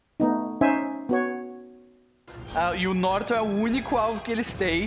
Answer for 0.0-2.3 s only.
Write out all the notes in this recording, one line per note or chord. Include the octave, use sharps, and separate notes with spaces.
A3 B3 D#4
C#4 D#4 C5 E5 G#5
B3 F#4 C#5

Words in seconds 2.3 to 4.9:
ah, e o Norton é o único alvo que eles têm.